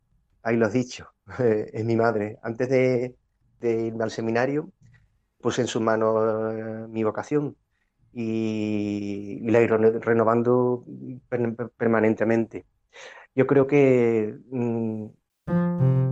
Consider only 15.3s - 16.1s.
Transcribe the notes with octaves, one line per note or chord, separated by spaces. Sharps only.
F3
C3